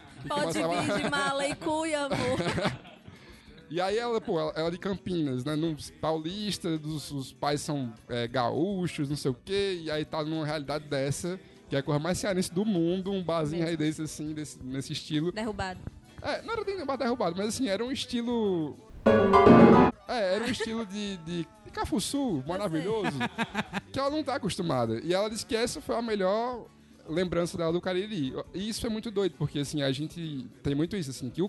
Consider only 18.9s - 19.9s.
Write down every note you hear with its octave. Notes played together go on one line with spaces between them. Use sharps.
G#2 A3 C#5
G3
G4 G#4 F5 B5 C6 D6
B1 F2 A#2 D3 F3 A#3
A2 E3 A3 A#3 C#4 G4
E2 F#4 A5 B5 D#6